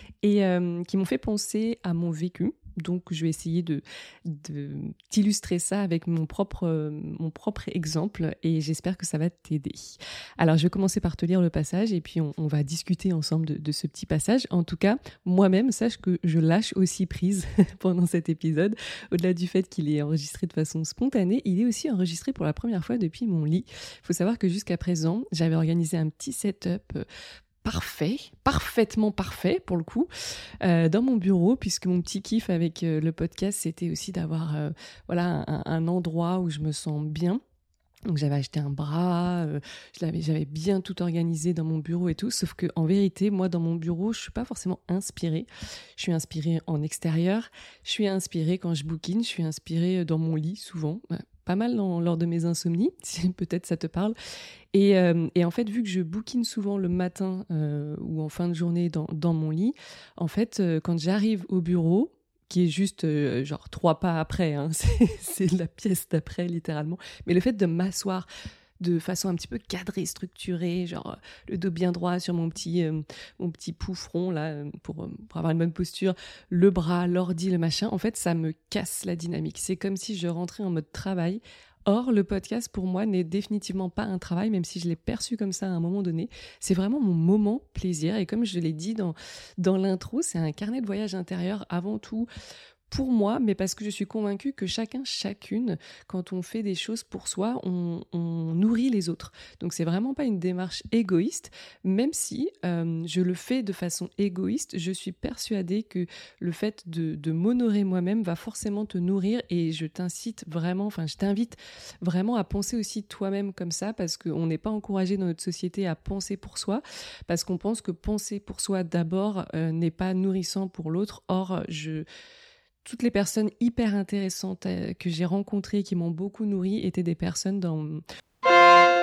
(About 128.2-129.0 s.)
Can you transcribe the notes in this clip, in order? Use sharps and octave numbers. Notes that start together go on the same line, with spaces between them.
F4 C5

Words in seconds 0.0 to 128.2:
et qui m'ont fait penser à mon vécu. Donc, je vais essayer de, t'illustrer ça avec mon propre, mon propre exemple et j'espère que ça va t'aider. Alors, je vais commencer par te lire le passage et puis on, va discuter ensemble de, ce petit passage. En tout cas, moi-même, sache que je lâche aussi prise pendant cet épisode. Au-delà du fait qu'il est enregistré de façon spontanée, il est aussi enregistré pour la première fois depuis mon lit. Il faut savoir que jusqu'à présent, j'avais organisé un petit setup parfait, parfaitement parfait pour le coup, euh, dans mon bureau, puisque mon petit kiff avec euh, le podcast, c'était aussi d'avoir euh, voilà un, endroit où je me sens bien. Donc j'avais acheté un bras, j'avais bien tout organisé dans mon bureau et tout, sauf que en vérité, moi dans mon bureau, je suis pas forcément inspirée. Je suis inspirée en extérieur, je suis inspirée quand je bouquine, je suis inspirée dans mon lit souvent pas mal lors de mes insomnies, si peut-être ça te parle. Et, euh, et, en fait, vu que je bouquine souvent le matin euh, ou en fin de journée dans, dans mon lit, en fait, euh, quand j'arrive au bureau, qui est juste genre trois pas après, hein, c'est la pièce d'après littéralement, mais le fait de m'asseoir de façon un petit peu cadrée, structurée, genre le dos bien droit sur mon petit, euh, mon petit poufron là euh, pour, euh, pour, avoir une bonne posture, le bras, l'ordi, le machin. En fait, ça me casse la dynamique. C'est comme si je rentrais en mode travail. Or, le podcast, pour moi, n'est définitivement pas un travail, même si je l'ai perçu comme ça à un moment donné. C'est vraiment mon moment plaisir. Et comme je l'ai dit dans, dans l'intro, c'est un carnet de voyage intérieur avant tout pour moi, mais parce que je suis convaincue que chacun, chacune, quand on fait des choses pour soi, on, nourrit les autres. Donc c'est vraiment pas une démarche égoïste, même si euh, je le fais de façon égoïste, je suis persuadée que le fait de, de m'honorer moi-même va forcément te nourrir et je t'incite vraiment, enfin je t'invite vraiment à penser aussi toi-même comme ça parce qu'on n'est pas encouragé dans notre société à penser pour soi, parce qu'on pense que penser pour soi d'abord euh, n'est pas nourrissant pour l'autre. Or, je toutes les personnes hyper intéressantes euh, que j'ai rencontrées, qui m'ont beaucoup nourri, étaient des personnes dans,